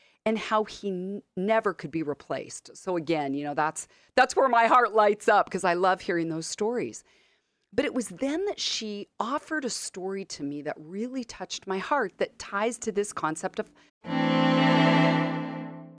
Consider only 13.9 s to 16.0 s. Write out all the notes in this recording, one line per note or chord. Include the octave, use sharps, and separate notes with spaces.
E3 A3 C4 D4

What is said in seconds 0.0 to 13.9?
and how he n- never could be replaced. So again, you know, that's that's where my heart lights up because I love hearing those stories. But it was then that she offered a story to me that really touched my heart that ties to this concept of